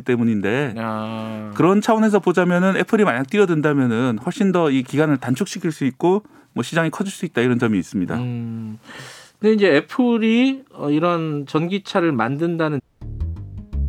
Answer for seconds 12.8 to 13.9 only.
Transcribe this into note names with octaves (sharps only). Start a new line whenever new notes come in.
D1
E2
G1
G#3
C#2